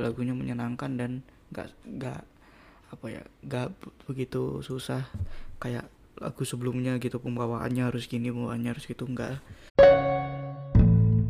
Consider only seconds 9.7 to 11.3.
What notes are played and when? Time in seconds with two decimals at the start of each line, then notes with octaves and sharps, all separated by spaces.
9.79 C#3 C#5 F#5
10.75 A2 E3